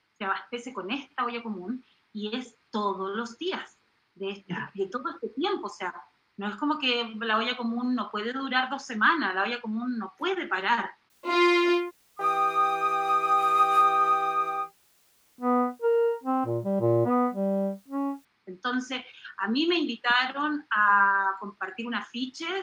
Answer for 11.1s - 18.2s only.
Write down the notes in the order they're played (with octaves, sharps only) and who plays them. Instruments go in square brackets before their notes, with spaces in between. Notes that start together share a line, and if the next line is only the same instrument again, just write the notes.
[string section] F4
[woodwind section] E3 G4 G5 D#6
[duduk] B3
A#4
C4
A#2
G3
A#2
B3
G3
C#4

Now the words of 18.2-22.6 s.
Entonces, a mí me invitaron a compartir un afiche